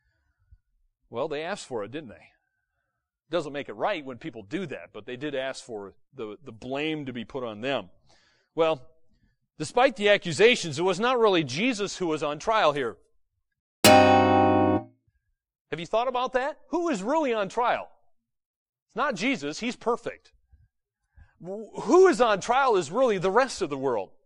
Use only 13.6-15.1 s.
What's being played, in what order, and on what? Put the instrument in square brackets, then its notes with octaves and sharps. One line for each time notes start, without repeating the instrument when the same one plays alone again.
[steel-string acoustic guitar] G2 C4 D#4 F#4